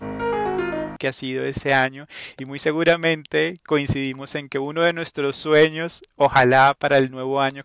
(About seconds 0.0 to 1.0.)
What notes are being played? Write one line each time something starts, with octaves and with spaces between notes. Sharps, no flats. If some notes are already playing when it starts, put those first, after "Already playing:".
Already playing: G#1 G#2 D#3
A#4
G#4
F#4
F4
D#4